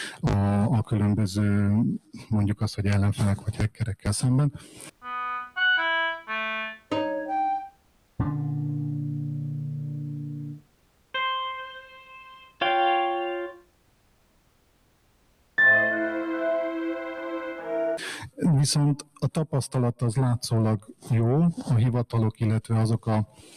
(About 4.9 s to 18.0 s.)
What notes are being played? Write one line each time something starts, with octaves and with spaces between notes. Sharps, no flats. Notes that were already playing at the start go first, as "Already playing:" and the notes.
B3
F#5
E4
A3
D#4 C#5
G5
A#2 D3 C#4 D4
C5
F4 C#5 F5 G5
A2 A3 C4 F4 C5 D#5 A6
E4 C5 D#5 F5 F#5
E5 F#5
D4
E3 D4 A#4 G#5